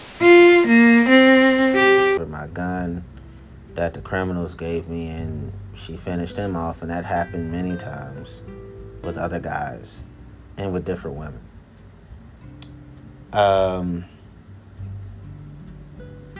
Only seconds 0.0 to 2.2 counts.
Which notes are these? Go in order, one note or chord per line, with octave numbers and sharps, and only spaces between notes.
F4
A#3
C4
G4